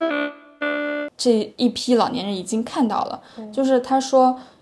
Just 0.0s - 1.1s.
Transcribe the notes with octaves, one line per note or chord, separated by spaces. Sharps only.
E4
D4
D4